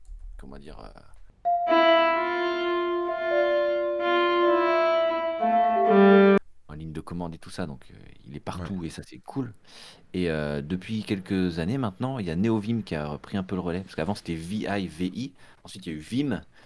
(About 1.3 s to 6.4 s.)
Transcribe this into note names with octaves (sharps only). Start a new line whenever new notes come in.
F5
E4 E5
F4
F4 E5
D5
F4
D5
E4 E5
A3 F5
F5
F5
G4
G3 A4
A4